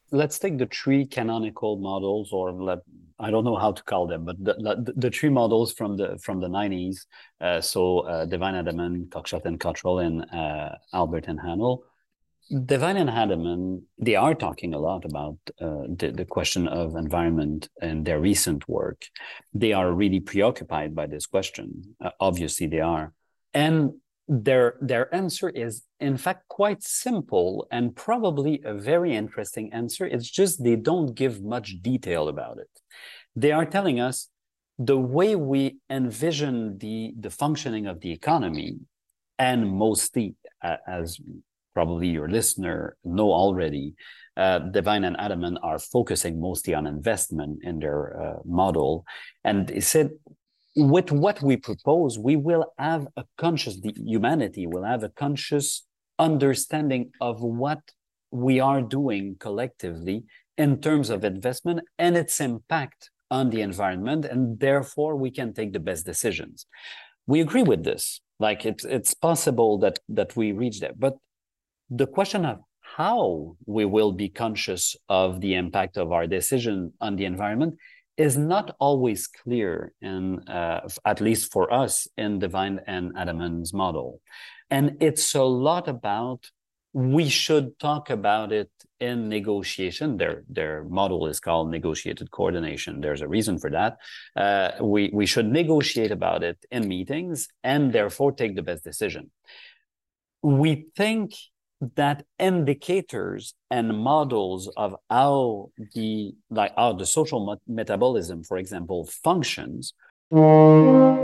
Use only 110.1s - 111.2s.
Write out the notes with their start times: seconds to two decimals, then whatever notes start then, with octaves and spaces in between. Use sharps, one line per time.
110.33 D#3
110.82 C4